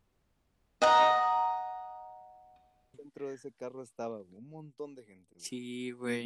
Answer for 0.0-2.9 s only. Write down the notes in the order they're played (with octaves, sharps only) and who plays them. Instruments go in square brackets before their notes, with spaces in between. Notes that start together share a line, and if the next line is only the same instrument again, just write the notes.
[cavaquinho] D#5 F#5 A#5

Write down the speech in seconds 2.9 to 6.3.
dentro de ese carro estaba, un montón de gente. Güey. Sí, güey.